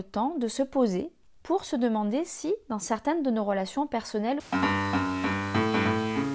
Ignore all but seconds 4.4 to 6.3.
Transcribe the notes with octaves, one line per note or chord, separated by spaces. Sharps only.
F#2
G2
F#2
G2
A2
G2
A2
C#3